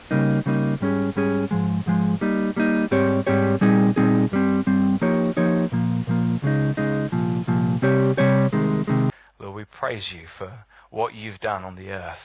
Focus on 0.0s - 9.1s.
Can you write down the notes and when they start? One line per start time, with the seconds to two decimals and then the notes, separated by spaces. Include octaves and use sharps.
0.11 C#3 G3 A#3 D#4
0.46 C#3 G3 A#3 D#4
0.81 G#2 G3 C#4 G#4
1.16 G#2 G3 C#4 G#4
1.51 G#2 F3 G#3
1.86 G#2 F3 G#3
2.21 G3 A#3 D#4
2.57 G3 A#3 D#4
2.91 G#2 G3 C4 G4 C#5
3.27 G#2 G3 C4 G4 C#5
3.61 A#2 G3 C4 D#4 G#4
3.96 A#2 G3 C4 D#4 G#4
4.32 G2 G3 C4
4.67 G2 G3 C4
5.02 F3 A#3 D#4 G4 C#5
5.37 F3 A#3 D#4 G4 C#5
5.72 A#2 F3 A#3
6.07 A#2 F3 A#3
6.42 C#2 C#3 G#3 D#4
6.77 C#2 C#3 G#3 D#4
7.12 C2 A#2 F3
7.47 C2 A#2 F3
7.82 C3 G3 C4 G4 C#5
8.17 C3 G3 C4 G4 C#5
8.53 C2 C3 D#3 G#3
8.87 C3 D#3 G#3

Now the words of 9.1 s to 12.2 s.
Lord, we praise you for what you've done on the earth.